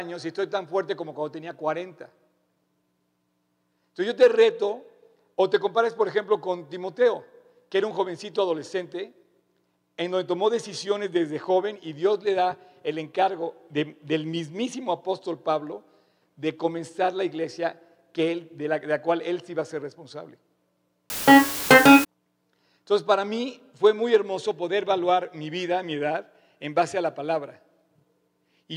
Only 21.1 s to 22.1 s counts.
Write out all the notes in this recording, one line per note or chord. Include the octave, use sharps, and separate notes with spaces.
C#4
C4
C#4